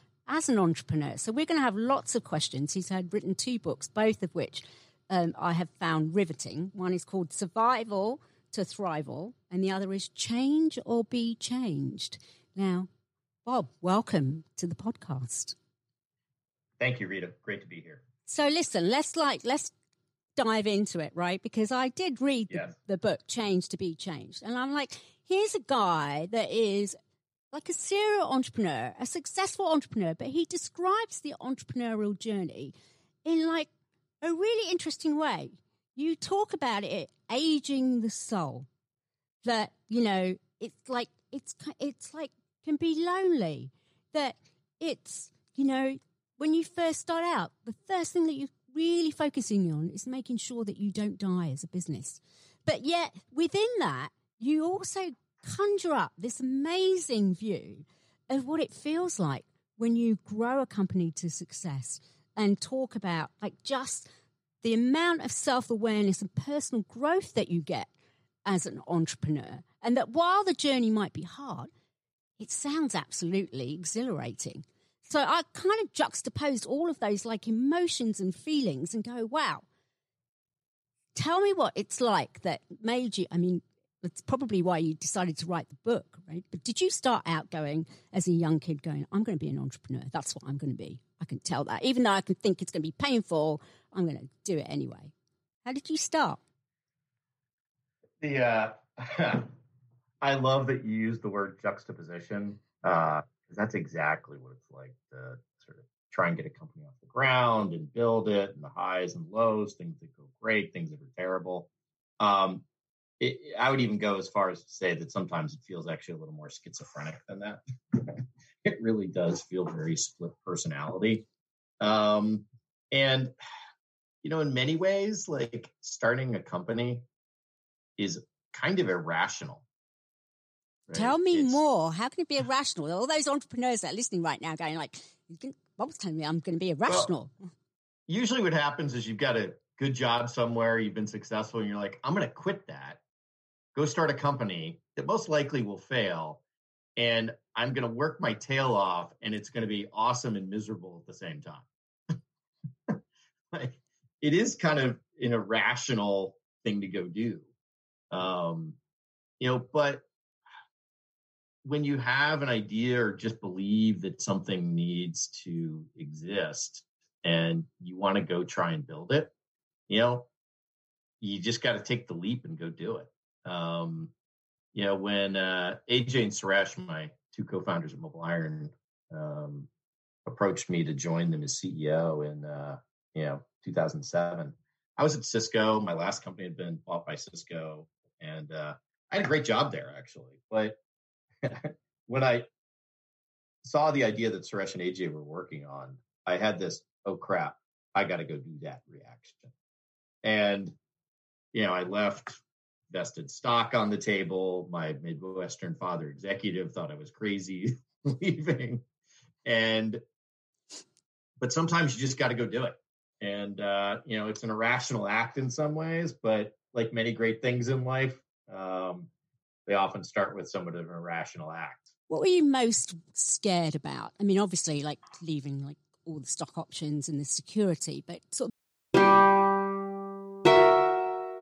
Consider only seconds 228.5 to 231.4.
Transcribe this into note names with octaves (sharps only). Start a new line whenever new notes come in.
G3 G4
F#4 A#4 E5